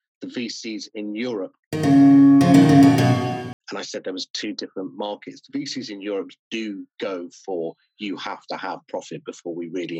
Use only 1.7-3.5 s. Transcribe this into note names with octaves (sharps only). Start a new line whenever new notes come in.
D#3
C#3
C#3 F3
B2 D#3
C#3
B2
B2